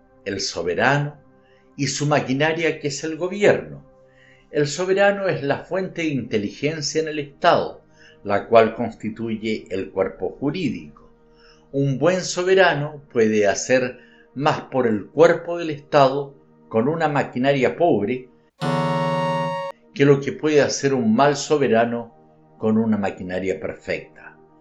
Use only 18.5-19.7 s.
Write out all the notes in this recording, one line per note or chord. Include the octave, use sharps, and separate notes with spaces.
E2 D3 C#5 A#5